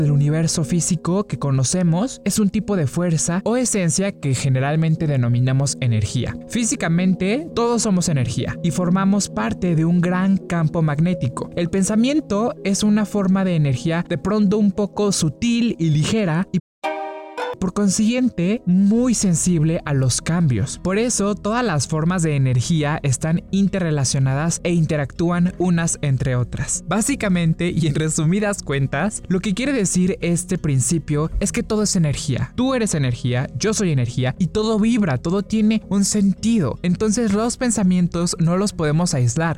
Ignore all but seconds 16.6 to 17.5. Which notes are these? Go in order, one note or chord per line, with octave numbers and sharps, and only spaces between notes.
D#4 G4 D5
B4 F5 A5